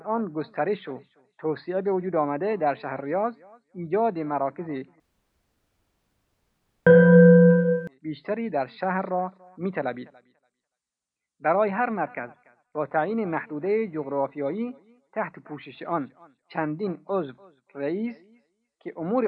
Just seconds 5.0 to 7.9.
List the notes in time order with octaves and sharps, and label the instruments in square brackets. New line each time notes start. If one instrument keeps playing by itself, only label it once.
[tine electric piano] F3 B4 G6